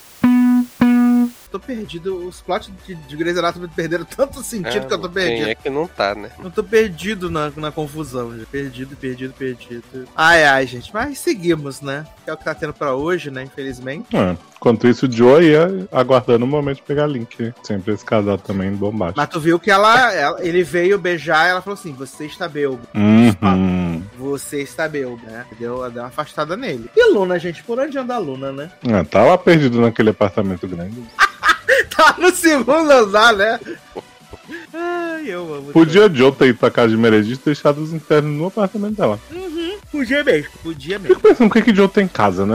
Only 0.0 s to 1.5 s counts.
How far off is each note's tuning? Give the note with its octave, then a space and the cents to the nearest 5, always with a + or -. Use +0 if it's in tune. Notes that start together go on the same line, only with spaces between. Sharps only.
B3 +0
B3 -30